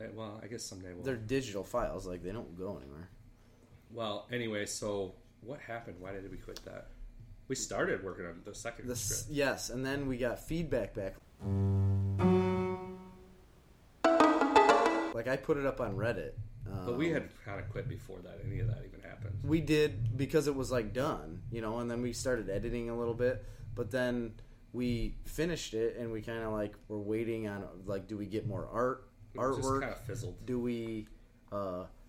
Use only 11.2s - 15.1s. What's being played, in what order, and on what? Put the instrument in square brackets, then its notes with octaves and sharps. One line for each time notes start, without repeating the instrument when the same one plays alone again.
[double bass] G2
F#3
[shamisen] E4 F#5
D#4 E4
C#4
G#4 E5 A5
A#3 C#5 D5
E4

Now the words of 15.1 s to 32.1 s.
Like I put it up on Reddit. Um, but we had kind of quit before that. Any of that even happened? we did because it was like done, you know, and then we started editing a little bit, but then we finished it and we kind of like were waiting on like, do we get more art It just artwork? kind of fizzled. do we uh